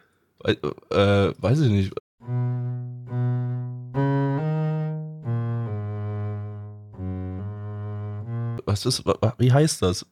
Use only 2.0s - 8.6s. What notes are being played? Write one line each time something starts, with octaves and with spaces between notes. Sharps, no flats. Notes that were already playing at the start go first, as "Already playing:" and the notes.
B2
B2
C#3
D#3
A#2
G#2
F#2
G#2
A#2